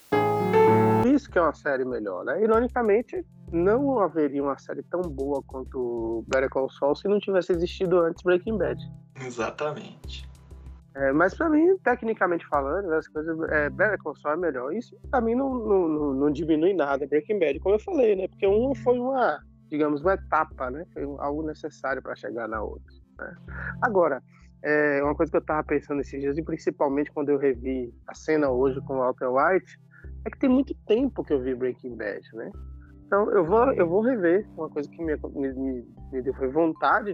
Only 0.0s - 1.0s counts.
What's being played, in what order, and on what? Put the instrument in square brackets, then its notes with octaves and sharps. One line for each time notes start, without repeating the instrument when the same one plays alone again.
[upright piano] A1 G#4
F#3
A4
A2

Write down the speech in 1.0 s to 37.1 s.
isso que é uma série melhor, né? Ironicamente, não haveria uma série tão boa quanto Better Call Saul se não tivesse existido antes Breaking Bad. Exatamente. É, mas para mim, tecnicamente falando, as coisas, é, Better Call Saul é melhor. Isso para mim não, não, não, não, diminui nada Breaking Bad, como eu falei, né? Porque uma foi uma, digamos, uma etapa, né? Foi algo necessário para chegar na outra. Né? Agora, é, uma coisa que eu tava pensando esses dias, e principalmente quando eu revi a cena hoje com o Walter White, é que tem muito tempo que eu vi Breaking Bad, né? Então eu vou, eu vou rever, uma coisa que me, me, me deu foi vontade